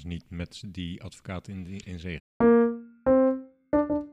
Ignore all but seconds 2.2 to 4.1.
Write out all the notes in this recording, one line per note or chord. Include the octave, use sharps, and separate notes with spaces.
A#3
C4
D4
D4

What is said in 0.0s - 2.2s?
niet met die advocaat in, die- in zee